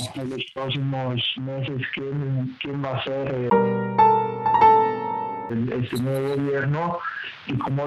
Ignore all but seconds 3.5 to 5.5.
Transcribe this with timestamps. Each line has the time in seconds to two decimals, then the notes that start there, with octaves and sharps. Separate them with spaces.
3.51 B2 G3 A#4 A#5
3.98 A4 A5
4.46 A5
4.54 A#5
4.61 A4 A5